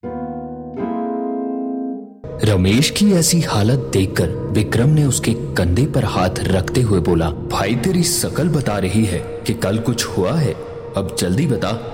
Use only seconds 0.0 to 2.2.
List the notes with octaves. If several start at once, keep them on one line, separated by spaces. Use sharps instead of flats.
D#2 B3 F4
G#3 A#3 C4 E4 G#4 A4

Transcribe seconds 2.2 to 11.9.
रमेश की ऐसी हालत देखकर विक्रम ने उसके कंधे पर हाथ रखते हुए बोला, भाई तेरी शकल बता रही है कि कल कुछ हुआ है। अब जल्दी बता,